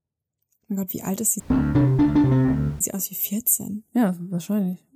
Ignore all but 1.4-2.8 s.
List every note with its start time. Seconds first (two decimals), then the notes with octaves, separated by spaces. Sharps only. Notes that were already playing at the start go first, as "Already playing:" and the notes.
1.50 D2 C4
1.75 C3 D4
1.98 D2 D4
2.15 D4
2.23 C3
2.31 C4
2.48 D2